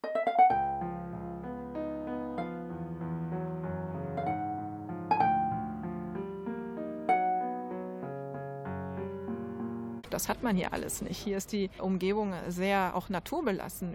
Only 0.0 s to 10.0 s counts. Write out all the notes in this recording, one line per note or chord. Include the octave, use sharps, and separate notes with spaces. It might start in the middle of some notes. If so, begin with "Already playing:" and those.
D#5
E5
F5
F#5
C#2 G5
F3
C#2
B3
D#4
B3
F3 F5
E2
E2
F#3
F#2
C#3
F5
G#2 F#5
G#2
F3
G#5
D2 G5
D2
F3
G3
A#3
D#4
F#3 F#5
B3
F#3
C#3
C#3
F#2
G3
A#2
A#2